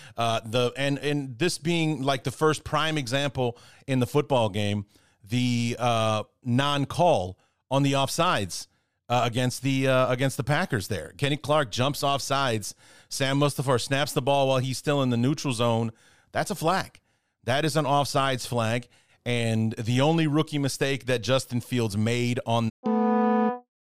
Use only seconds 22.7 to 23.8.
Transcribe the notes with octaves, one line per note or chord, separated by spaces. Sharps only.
A3 B3